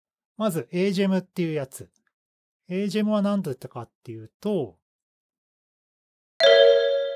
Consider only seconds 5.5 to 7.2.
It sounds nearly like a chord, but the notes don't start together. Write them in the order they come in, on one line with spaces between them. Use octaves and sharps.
E5 C#5 A#4